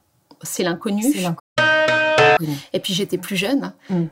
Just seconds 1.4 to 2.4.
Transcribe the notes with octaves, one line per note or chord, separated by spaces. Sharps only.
D#4
D#4
D3